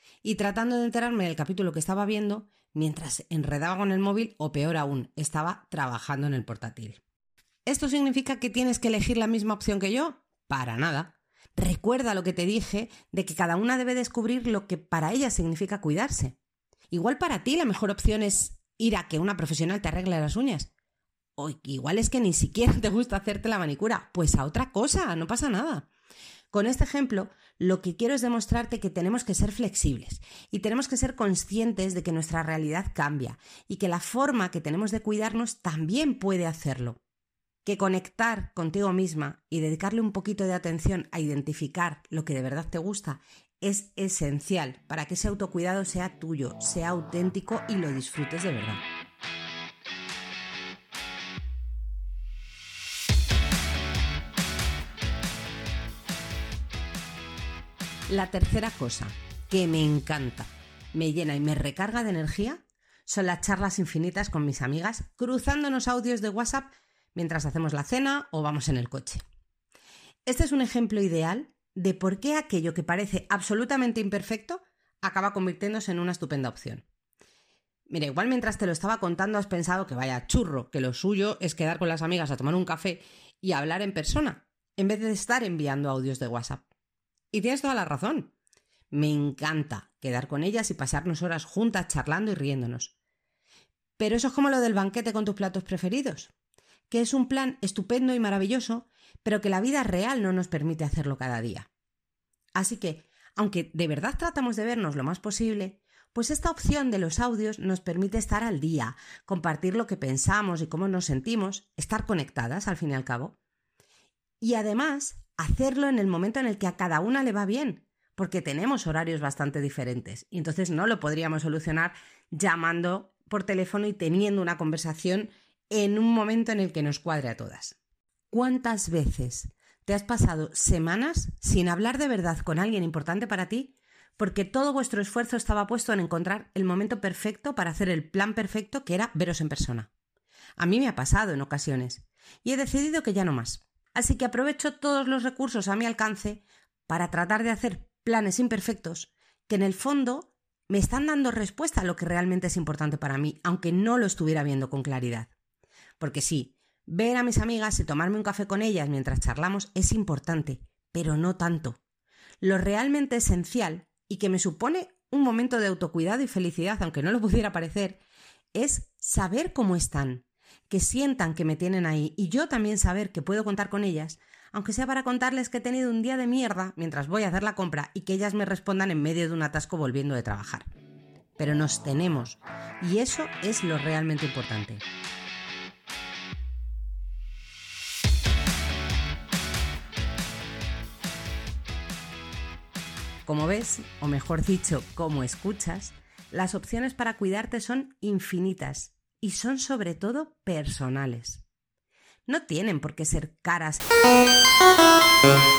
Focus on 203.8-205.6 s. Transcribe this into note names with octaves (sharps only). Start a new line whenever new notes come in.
A#4
B3
G6
C6
F#4
E4
C6
C#3
C6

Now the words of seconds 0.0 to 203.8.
y tratando de enterarme del capítulo que estaba viendo mientras enredaba con el móvil o peor aún, estaba trabajando en el portátil. ¿Esto significa que tienes que elegir la misma opción que yo? Para nada. Recuerda lo que te dije de que cada una debe descubrir lo que para ella significa cuidarse. Igual para ti la mejor opción es ir a que una profesional te arregle las uñas. O igual es que ni siquiera te gusta hacerte la manicura. Pues a otra cosa, no pasa nada. Con este ejemplo, lo que quiero es demostrarte que tenemos que ser flexibles y tenemos que ser conscientes de que nuestra realidad cambia y que la forma que tenemos de cuidarnos también puede hacerlo. Que conectar contigo misma y dedicarle un poquito de atención a identificar lo que de verdad te gusta es esencial para que ese autocuidado sea tuyo, sea auténtico y lo disfrutes de verdad. La tercera cosa que me encanta, me llena y me recarga de energía son las charlas infinitas con mis amigas, cruzándonos audios de WhatsApp mientras hacemos la cena o vamos en el coche. Este es un ejemplo ideal de por qué aquello que parece absolutamente imperfecto acaba convirtiéndose en una estupenda opción. Mira, igual mientras te lo estaba contando has pensado que vaya churro, que lo suyo es quedar con las amigas a tomar un café y hablar en persona, en vez de estar enviando audios de WhatsApp. Y tienes toda la razón. Me encanta quedar con ellas y pasarnos horas juntas charlando y riéndonos. Pero eso es como lo del banquete con tus platos preferidos, que es un plan estupendo y maravilloso, pero que la vida real no nos permite hacerlo cada día. Así que, aunque de verdad tratamos de vernos lo más posible, pues esta opción de los audios nos permite estar al día, compartir lo que pensamos y cómo nos sentimos, estar conectadas al fin y al cabo. Y además, hacerlo en el momento en el que a cada una le va bien, porque tenemos horarios bastante diferentes y entonces no lo podríamos solucionar llamando por teléfono y teniendo una conversación en un momento en el que nos cuadre a todas. ¿Cuántas veces te has pasado semanas sin hablar de verdad con alguien importante para ti porque todo vuestro esfuerzo estaba puesto en encontrar el momento perfecto para hacer el plan perfecto que era veros en persona? A mí me ha pasado en ocasiones y he decidido que ya no más. Así que aprovecho todos los recursos a mi alcance para tratar de hacer planes imperfectos que en el fondo me están dando respuesta a lo que realmente es importante para mí, aunque no lo estuviera viendo con claridad. Porque sí, ver a mis amigas y tomarme un café con ellas mientras charlamos es importante, pero no tanto. Lo realmente esencial y que me supone un momento de autocuidado y felicidad, aunque no lo pudiera parecer, es saber cómo están, que sientan que me tienen ahí y yo también saber que puedo contar con ellas, aunque sea para contarles que he tenido un día de mierda mientras voy a hacer la compra y que ellas me respondan en medio de un atasco volviendo de trabajar. Pero nos tenemos y eso es lo realmente importante. Como ves, o mejor dicho, como escuchas, las opciones para cuidarte son infinitas y son sobre todo personales. No tienen por qué ser caras